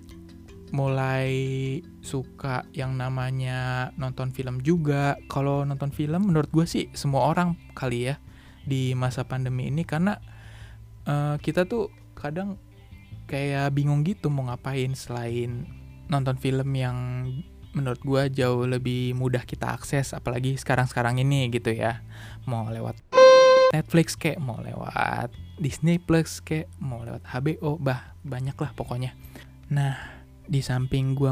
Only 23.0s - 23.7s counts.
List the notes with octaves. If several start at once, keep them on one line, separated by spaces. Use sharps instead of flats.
C5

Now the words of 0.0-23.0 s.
mulai suka yang namanya nonton film juga. Kalau nonton film menurut gue sih semua orang kali ya di masa pandemi ini karena uh, kita tuh kadang kayak bingung gitu mau ngapain selain nonton film yang menurut gue jauh lebih mudah kita akses apalagi sekarang-sekarang ini gitu ya. Mau lewat